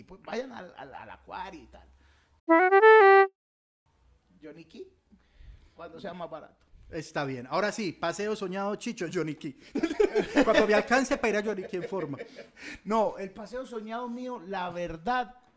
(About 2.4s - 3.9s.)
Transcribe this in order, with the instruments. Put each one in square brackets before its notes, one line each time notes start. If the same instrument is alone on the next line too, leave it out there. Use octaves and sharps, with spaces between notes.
[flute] E4
F#4
G4
A4
G4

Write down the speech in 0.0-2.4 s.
Pues vayan al, al, al acuario y tal.